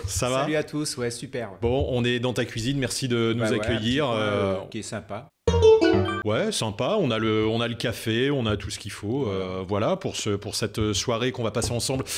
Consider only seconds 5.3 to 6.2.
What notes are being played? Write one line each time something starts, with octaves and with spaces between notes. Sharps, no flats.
F2 A#4
A4
E4 F#4 F#6
G2
D6 G6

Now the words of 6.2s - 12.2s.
Ouais, sympa. On a le, on a le café, on a tout ce qu'il faut. euh, voilà pour ce, pour cette soirée qu'on va passer ensemble.